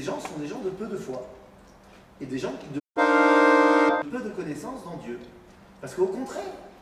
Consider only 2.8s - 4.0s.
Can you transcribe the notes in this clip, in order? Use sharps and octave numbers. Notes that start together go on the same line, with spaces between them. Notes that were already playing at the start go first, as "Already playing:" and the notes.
D4 D#4 A#4 C5 F5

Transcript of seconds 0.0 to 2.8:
gens sont des gens de peu de foi et des gens de